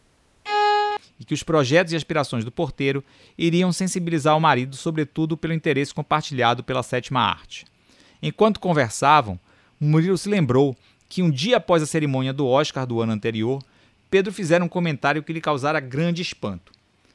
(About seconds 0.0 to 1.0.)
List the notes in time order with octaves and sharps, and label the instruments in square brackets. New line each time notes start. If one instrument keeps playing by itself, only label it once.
[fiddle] G#4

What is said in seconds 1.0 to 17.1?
e que os projetos e aspirações do porteiro iriam sensibilizar o marido, sobretudo pelo interesse compartilhado pela sétima arte. Enquanto conversavam, Murilo se lembrou que um dia após a cerimônia do Oscar do ano anterior, Pedro fizera um comentário que lhe causara grande espanto.